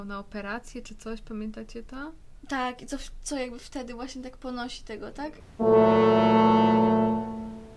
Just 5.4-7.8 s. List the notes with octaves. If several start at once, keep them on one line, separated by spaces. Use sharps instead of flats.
A#2 E3 F#3 A3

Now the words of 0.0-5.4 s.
na operację czy coś, pamiętacie to? Tak, i co, co jakby wtedy właśnie tak ponosi tego, tak?